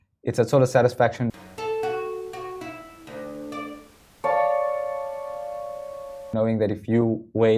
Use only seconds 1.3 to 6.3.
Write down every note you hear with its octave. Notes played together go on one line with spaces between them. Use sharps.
F#2
A4
F#4
F#4
E4
D2
D5
C#5 D5 F5 A5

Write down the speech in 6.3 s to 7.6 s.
knowing that if you weigh